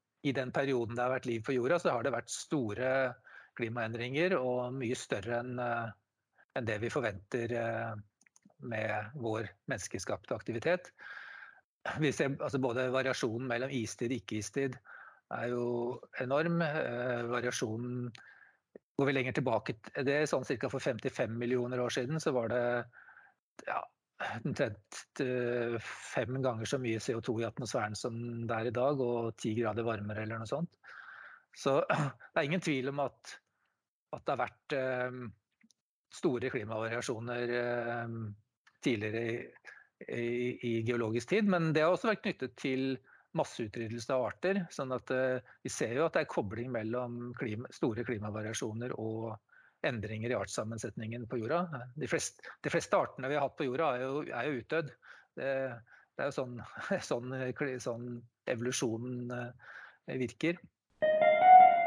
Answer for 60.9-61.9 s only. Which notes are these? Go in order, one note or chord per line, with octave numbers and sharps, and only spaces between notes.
D#5
F5
F#5
F5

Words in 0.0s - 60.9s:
i den perioden det har vært liv på jorda, så har det vært store klimaendringer og mye større enn uh, en det vi forventer uh, med vår menneskeskapte aktivitet. Vi ser altså både variasjonen mellom istid og ikke-istid er jo enorm. Eh, variasjonen Går vi lenger tilbake det er sånn ca. for 55 millioner år siden, så var det ja, omtrent fem ganger så mye CO2 i atmosfæren som det er i dag, og ti grader varmere eller noe sånt. Så det er ingen tvil om at, at det har vært eh, store klimavariasjoner eh, tidligere i, i, geologisk tid. Men det har også vært knyttet til masseutryddelse av arter. sånn at uh, vi ser jo at det er kobling mellom klima, store klimavariasjoner og endringer i artssammensetningen på jorda. De fleste, de fleste, artene vi har hatt på jorda, er jo, er jo utdødd. Det, det, er jo sånn, sånn, sånn evolusjonen uh, virker.